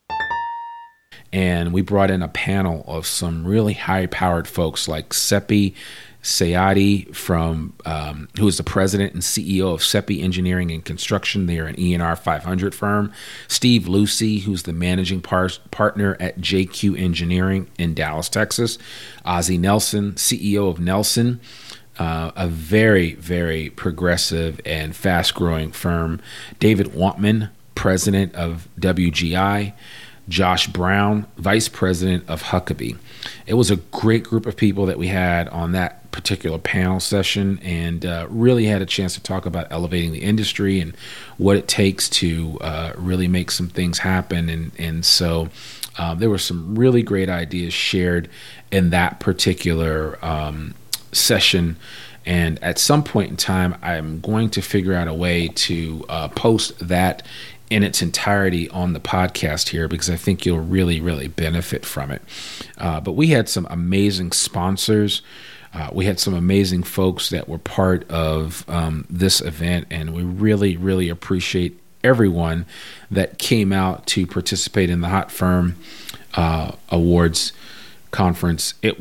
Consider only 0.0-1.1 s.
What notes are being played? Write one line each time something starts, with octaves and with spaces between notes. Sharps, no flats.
A5
A6
A#5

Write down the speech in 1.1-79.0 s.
And we brought in a panel of some really high powered folks like Sepi Saidi from um, who is the president and CEO of SEPI Engineering and Construction. They are an ENR 500 firm. Steve Lucy, who's the managing par- partner at JQ Engineering in Dallas, Texas. Ozzie Nelson, CEO of Nelson. Uh, a very, very progressive and fast growing firm. David Wantman, president of WGI. Josh Brown, vice president of Huckabee. It was a great group of people that we had on that particular panel session and uh, really had a chance to talk about elevating the industry and what it takes to uh, really make some things happen. And, and so uh, there were some really great ideas shared in that particular um, session. And at some point in time, I'm going to figure out a way to uh, post that in its entirety on the podcast here because I think you'll really, really benefit from it. Uh, but we had some amazing sponsors. Uh, we had some amazing folks that were part of um, this event, and we really, really appreciate everyone that came out to participate in the Hot Firm uh, Awards conference. It